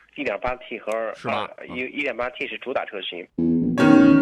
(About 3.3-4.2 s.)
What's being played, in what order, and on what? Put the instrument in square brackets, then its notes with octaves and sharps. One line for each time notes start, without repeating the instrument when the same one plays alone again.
[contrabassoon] E2
A#1
[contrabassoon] B2 [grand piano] D#3 C#4 C#5
[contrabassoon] A1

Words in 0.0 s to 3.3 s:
1.8T 和啊一一 1.8T 是主打车型。